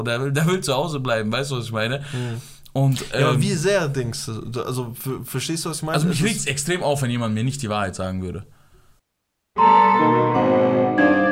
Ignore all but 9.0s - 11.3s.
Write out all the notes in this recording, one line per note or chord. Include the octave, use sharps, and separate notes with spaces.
G3 B3 A4 A#5 C6
B2 D#3 A#3
G#1 C5 F#5 D6
G2 D#4 C5 D5 F5 G#6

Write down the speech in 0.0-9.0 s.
Der will, der will zu Hause bleiben, weißt du, was ich meine? Und, Ja, aber ähm, wie sehr denkst du? Also ver- verstehst du, was ich meine? also mich regt es extrem auf, wenn jemand mir nicht die Wahrheit sagen würde.